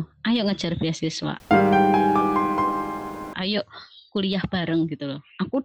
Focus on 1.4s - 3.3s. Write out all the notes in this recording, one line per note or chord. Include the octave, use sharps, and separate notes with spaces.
G#2 D#3 G3 F5
G5
G#5
D6
C6
C6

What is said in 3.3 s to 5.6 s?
ayo kuliah bareng gitu loh. Aku